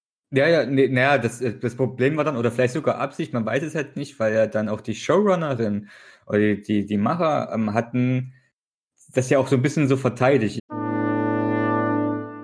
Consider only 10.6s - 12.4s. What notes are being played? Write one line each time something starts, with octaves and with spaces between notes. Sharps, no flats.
A2 B3 D4